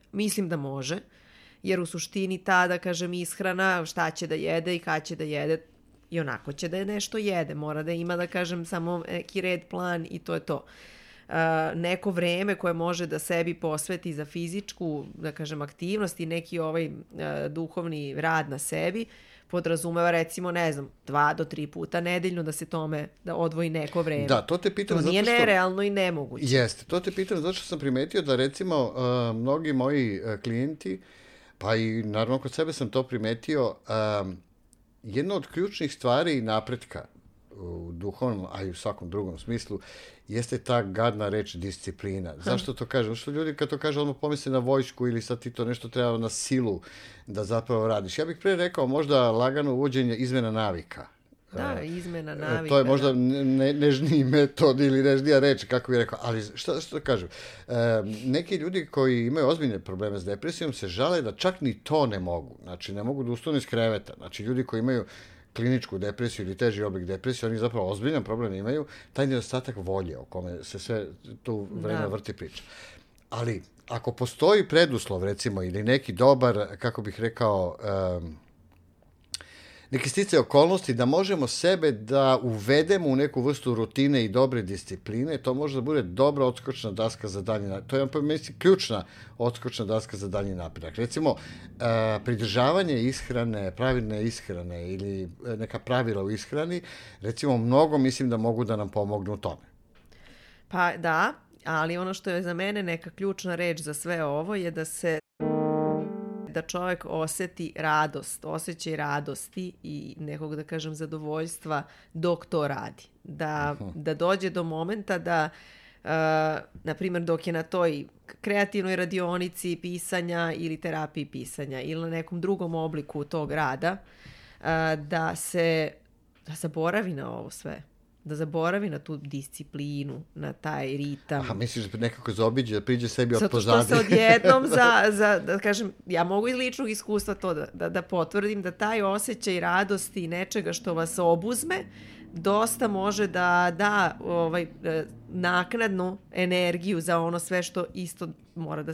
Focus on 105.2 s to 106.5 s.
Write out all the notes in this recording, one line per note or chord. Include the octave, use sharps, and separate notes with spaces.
D#3 A3 B3
G3 A3